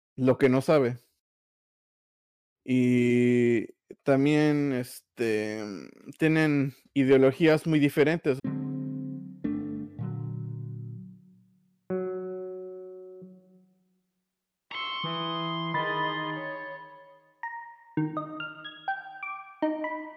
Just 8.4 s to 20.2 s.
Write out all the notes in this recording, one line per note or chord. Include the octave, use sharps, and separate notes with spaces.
D3 F#3 G#3 C4
G1 A3 D4
A#2 D3 F#3
F#3
A#5 C6 C#6 E6
E3 D#6
D#3 G#4 D#5 B5 A6
C#5
A#5
D#3
D#5
F6
G#6
G5
D6
D#4
B5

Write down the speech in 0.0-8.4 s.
lo que no sabe. Y también este mm, tienen ideologías muy diferentes.